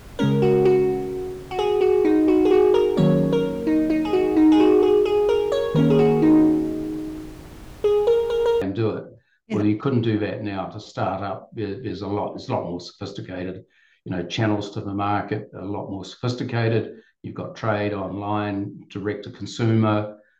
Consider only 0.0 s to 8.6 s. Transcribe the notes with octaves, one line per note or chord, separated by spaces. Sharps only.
C#3 G#3 C#4 A#4
F#4
F#4
F#4
G#4
F#4
D#4
F#4
G#4
F#4
A#4
D#3 F#3 A#3 C#4 C#5
A#4
D#4
D#4
G#4
F#4
D#4
G#4
F#4
G#4
G#4
A#4
C#5
D#3 A#3 C#4 A#4
G#4
F#4
D#4
G#4
A#4
A#4
A#4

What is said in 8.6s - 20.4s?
and do it. Yeah. Well, you couldn't do that now to start up. There's a lot, it's a lot more sophisticated. You know, channels to the market a lot more sophisticated. You've got trade online, direct to consumer.